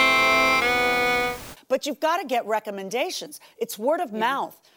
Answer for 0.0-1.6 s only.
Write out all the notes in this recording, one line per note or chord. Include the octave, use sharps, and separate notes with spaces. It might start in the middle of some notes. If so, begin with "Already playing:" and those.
Already playing: C3 E3 A3 C4
B3